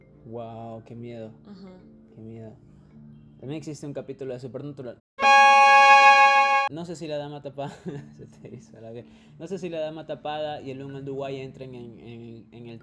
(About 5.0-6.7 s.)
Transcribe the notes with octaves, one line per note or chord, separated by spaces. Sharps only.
C#5 G#5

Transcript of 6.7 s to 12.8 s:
No sé si la dama tapada. se te hizo la. No sé si la dama tapada y el Lung Dubai entren en, en, en el